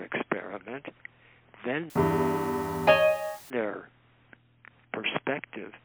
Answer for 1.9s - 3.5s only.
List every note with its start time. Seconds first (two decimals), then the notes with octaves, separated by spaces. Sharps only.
1.95 E2 G2 E3
2.87 C#5 D#5 G#5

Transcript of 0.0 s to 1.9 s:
experiment, then